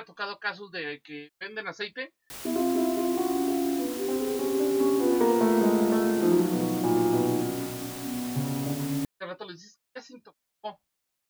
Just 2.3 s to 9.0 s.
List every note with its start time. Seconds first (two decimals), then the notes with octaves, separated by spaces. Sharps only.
2.45 B3 E4
2.56 C4 F4
2.76 E4
2.97 F4
3.17 C#4 F#4
3.48 F4
3.78 B3 D4
3.98 G4
4.09 C4
4.19 G#4
4.39 C#4 G4
4.60 D4
4.80 C#4
5.00 B3 F4
5.11 B3
5.21 A#3
5.41 A3
5.61 G#3
5.92 A3
6.22 F3 D#4
6.32 F#3
6.41 F3
6.52 B2
6.84 A#2
7.13 B2
7.44 C#4
7.64 C#4
7.85 C#4
8.05 B3
8.35 C#3
8.66 D3 C#4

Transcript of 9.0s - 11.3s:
de rato les dices, ¿qué se intoxicó?